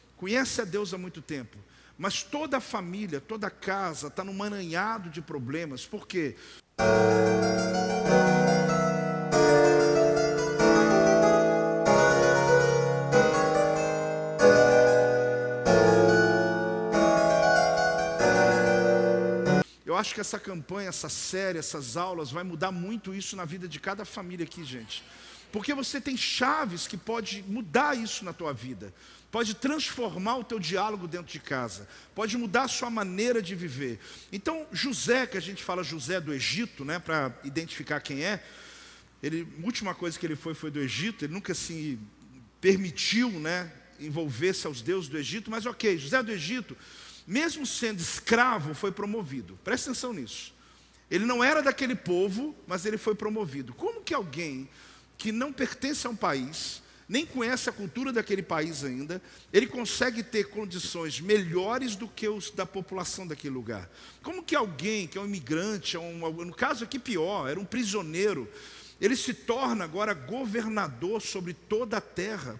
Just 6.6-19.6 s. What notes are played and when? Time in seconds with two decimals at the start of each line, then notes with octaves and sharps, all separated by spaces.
6.79 A2 F#3 A#3 G5
6.95 G5
7.11 G#5
7.26 G5
7.42 F5
7.58 F5
7.74 F#5
7.90 G5
8.05 D#3 F#3 B3 G5
8.27 G5
8.47 F5
8.69 E5
9.32 D3 F3 A#3 D4 D#5
9.48 D5
9.64 C5
9.80 F5
9.95 E5
10.16 F5
10.38 B4
10.59 E3 A3 D4 A#4
10.75 G#4
10.90 G4
11.06 G4
11.22 G#4
11.86 C#3 F3 G#3 C#4 A#4
11.98 B4
12.10 A#4
12.22 B4
12.35 A#4
12.48 B4
12.60 A#4
13.12 D#3 G#3 C4 B4
13.34 C#5
13.55 D5
13.76 C5
14.39 B2 G#3 B3 D4 C#5
14.55 F#5
14.71 G5
14.87 G#5
15.66 A2 F3 A#3 C#4 G5
15.87 G#5
16.08 F#5
16.92 E3 G#3 C#4
17.17 G#5
17.30 G5
17.42 F#5
17.56 F5
17.77 F#5
17.98 G5
18.19 A#2 F#3 B3 D4 G#5
18.35 G5
18.51 G#5
18.66 G5
19.46 D3 F#3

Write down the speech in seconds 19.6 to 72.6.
Eu acho que essa campanha, essa série, essas aulas vai mudar muito isso na vida de cada família aqui, gente. Porque você tem chaves que pode mudar isso na tua vida. Pode transformar o teu diálogo dentro de casa. Pode mudar a sua maneira de viver. Então, José, que a gente fala José do Egito, né, para identificar quem é, ele, a última coisa que ele foi foi do Egito, ele nunca se permitiu, né, envolver-se aos deuses do Egito, mas OK, José do Egito mesmo sendo escravo, foi promovido. Presta atenção nisso. Ele não era daquele povo, mas ele foi promovido. Como que alguém que não pertence a um país, nem conhece a cultura daquele país ainda, ele consegue ter condições melhores do que os da população daquele lugar? Como que alguém que é um imigrante, um, no caso aqui pior, era um prisioneiro, ele se torna agora governador sobre toda a terra.